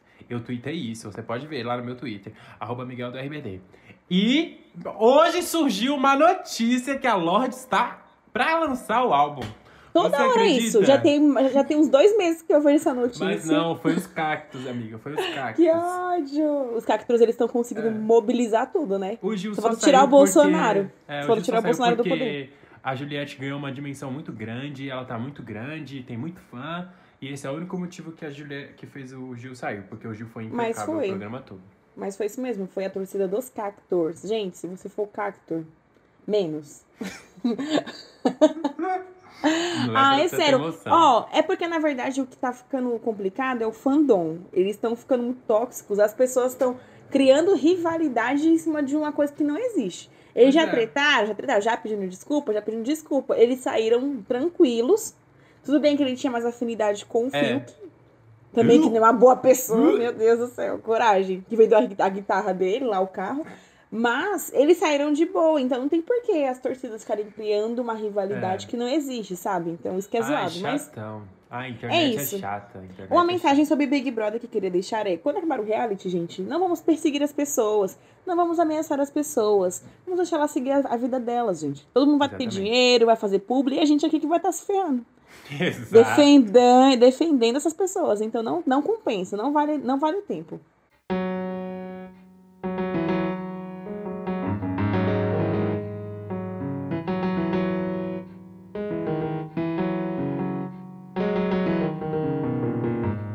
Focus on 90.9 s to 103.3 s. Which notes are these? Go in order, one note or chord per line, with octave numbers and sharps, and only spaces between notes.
F#3
F#3
F#3
E3
F#3
G#3
F#3
F#3
F#2
G#2
F#2
G#2
F#3
G#3
D#3
E3
G#3
F#3
C#3
E3
F#3
F#3
E3
F#3
G#3
E3
D#3
D#3
E3
F#3
C#3
F#3
F#3
G#3
F#3
F#3
E3
D#3
D#3
D#3
C#3
B2
A#2
A#2
G#2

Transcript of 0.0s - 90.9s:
Eu tuitei isso, você pode ver lá no meu Twitter, arroba Miguel do RBD. E hoje surgiu uma notícia que a Lorde está pra lançar o álbum. Toda Você hora é acredita? isso. Já tem, já tem uns dois meses que eu vejo essa notícia. Mas não, foi os cactos, amiga, foi os cactos. Que ódio! Os cactos, eles estão conseguindo É. mobilizar tudo, né? O Gil Só só tirar o Bolsonaro. Porque, é, Só tirar o Bolsonaro do saiu poder. A Juliette ganhou uma dimensão muito grande, ela tá muito grande, tem muito fã. E esse é o único motivo que a Juliette que fez o Gil sair, porque o Gil foi impecável o programa todo. Mas foi isso mesmo, foi a torcida dos cactors. Gente, se você for cactor, menos. Não ah, é sério. Ó, é porque na verdade o que tá ficando complicado é o fandom. Eles estão ficando muito tóxicos, as pessoas estão criando rivalidade em cima de uma coisa que não existe. Eles já é. tretaram, já tretaram, já pedindo desculpa, já pedindo desculpa. Eles saíram tranquilos. Tudo bem que ele tinha mais afinidade com o É. Fiuk. Também que não é uma boa Uh. pessoa, meu Deus do céu, coragem. Que veio a guitarra dele, lá o carro. Mas eles saíram de boa, então não tem porquê as torcidas ficarem criando uma rivalidade É. que não existe, sabe? Então isso que é Ai, zoado. Mas chatão. Ah, a internet é, isso. chata. a internet uma é mensagem sobre Big Brother que eu queria deixar é: quando acabar o reality, gente, não vamos perseguir as pessoas, não vamos ameaçar as pessoas, vamos deixar elas seguir a, a vida delas, gente. Todo mundo vai ter Exatamente. dinheiro, vai fazer publi e a gente aqui que vai estar se ferrando. chata. Exato. Defendendo, defendendo essas pessoas. Então não, não compensa, não vale, não vale o tempo.